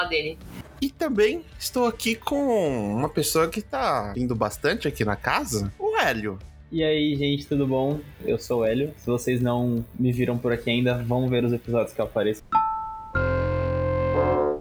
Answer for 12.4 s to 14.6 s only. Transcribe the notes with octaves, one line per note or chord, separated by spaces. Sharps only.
A5 E6
F1 C5 F6
D2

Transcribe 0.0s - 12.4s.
dele. E também estou aqui com uma pessoa que tá indo bastante aqui na casa, o Hélio. E aí, gente, tudo bom? Eu sou o Hélio. Se vocês não me viram por aqui ainda, vão ver os episódios que eu apareço,